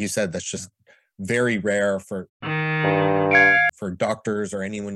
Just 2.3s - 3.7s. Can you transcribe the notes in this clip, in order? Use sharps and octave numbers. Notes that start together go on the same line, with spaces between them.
D#3
G2
F5 G#6 C#7 D7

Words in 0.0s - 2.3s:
you said, that's just very rare for